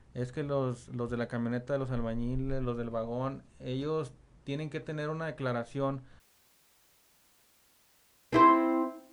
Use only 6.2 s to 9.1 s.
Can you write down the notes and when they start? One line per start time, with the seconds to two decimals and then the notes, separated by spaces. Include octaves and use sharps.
8.33 C4 E4 C5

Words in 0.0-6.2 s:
es que los, los de la camioneta de los albañiles, los del vagón, ellos tienen que tener una declaración.